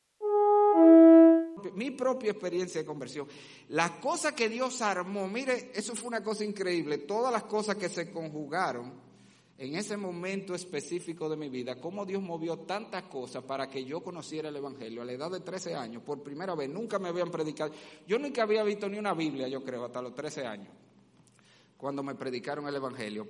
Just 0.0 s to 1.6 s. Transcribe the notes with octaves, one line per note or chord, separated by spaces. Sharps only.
G#4
E4